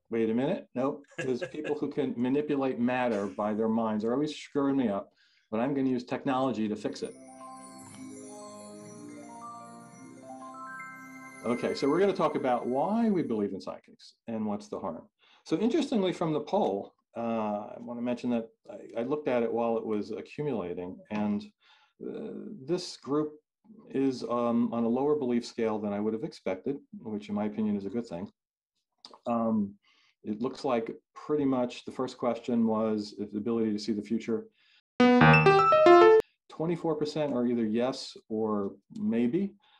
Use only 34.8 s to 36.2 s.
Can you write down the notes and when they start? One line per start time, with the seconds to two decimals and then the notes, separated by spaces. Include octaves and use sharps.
35.00 B3
35.21 D#2
35.34 E7
35.46 G4
35.59 E6
35.72 D#5
35.86 F4
36.01 A4